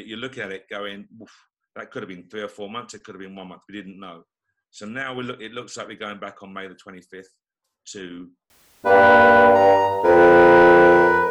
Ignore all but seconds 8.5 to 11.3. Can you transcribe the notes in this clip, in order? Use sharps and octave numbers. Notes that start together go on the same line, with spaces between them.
G2 A#3 B4
A#5
F2 A#4 B4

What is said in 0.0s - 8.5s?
you look at it going, that could have been three or four months, it could have been one month, we didn't know. So now we look, it looks like we're going back on May the 25th to